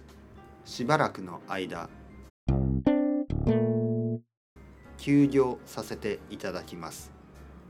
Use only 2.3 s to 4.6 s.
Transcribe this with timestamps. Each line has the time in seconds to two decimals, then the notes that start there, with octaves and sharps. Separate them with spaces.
2.48 C2
2.86 C4 D4
3.30 D1
3.47 A#2 A3